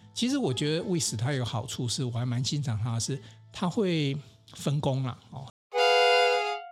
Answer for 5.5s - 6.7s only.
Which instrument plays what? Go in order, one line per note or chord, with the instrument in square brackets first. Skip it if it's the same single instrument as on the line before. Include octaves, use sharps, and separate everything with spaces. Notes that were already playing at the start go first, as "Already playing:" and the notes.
[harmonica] G#4 [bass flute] B4 [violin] F5 F#5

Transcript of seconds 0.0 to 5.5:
其实我觉得 Wix 它有好处是，我还蛮欣赏它的是，它会分工啦哦。